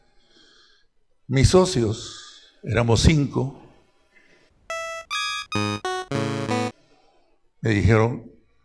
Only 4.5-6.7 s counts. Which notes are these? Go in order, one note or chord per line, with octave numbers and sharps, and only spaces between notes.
E5
D6 D#6 G#6
G#2 D#6
F#4
A2 C#3
A2 B3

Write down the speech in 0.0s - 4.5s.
Mis socios, éramos cinco,